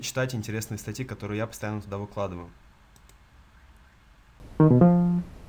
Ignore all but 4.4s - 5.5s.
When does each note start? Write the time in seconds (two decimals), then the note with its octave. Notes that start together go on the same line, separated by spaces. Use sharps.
4.60 D#3
4.71 B2
4.81 F3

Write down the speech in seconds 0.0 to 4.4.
читать интересные статьи, которые я постоянно туда выкладываю.